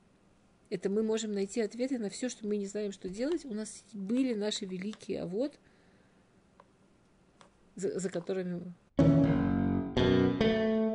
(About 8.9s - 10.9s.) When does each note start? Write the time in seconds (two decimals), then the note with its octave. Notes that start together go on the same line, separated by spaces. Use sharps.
8.99 A#2 D#3 E3 C#4
9.24 F#1
9.97 F#2 B2
10.41 A3